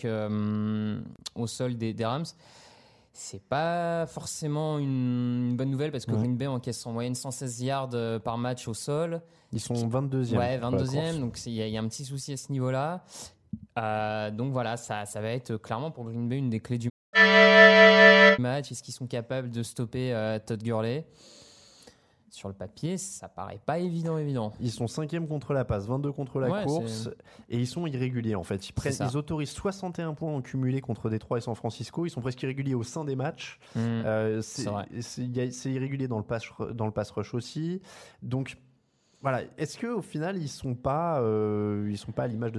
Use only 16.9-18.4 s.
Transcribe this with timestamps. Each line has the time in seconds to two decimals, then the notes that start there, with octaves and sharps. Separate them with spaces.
17.14 G3 A4 D5 E5